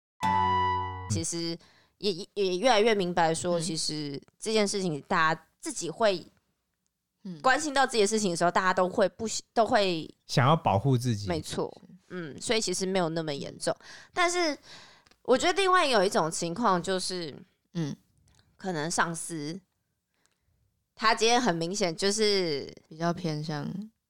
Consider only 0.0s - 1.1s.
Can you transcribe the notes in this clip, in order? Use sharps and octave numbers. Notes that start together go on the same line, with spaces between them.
F#2 A5 B5